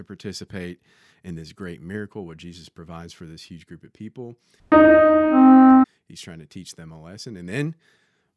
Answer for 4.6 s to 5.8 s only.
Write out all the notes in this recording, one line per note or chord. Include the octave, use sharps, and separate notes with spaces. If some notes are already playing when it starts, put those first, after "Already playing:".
D#4
C4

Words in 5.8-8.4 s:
He's trying to teach them a lesson and then